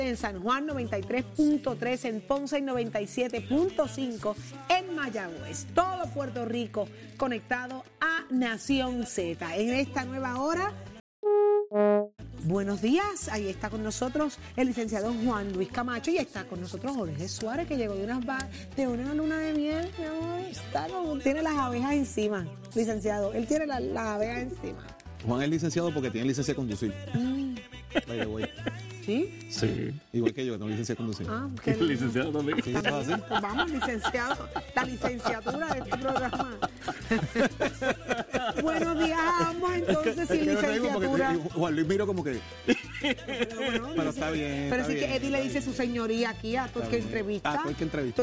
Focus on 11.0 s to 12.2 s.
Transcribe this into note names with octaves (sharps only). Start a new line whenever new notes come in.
G#4
G#3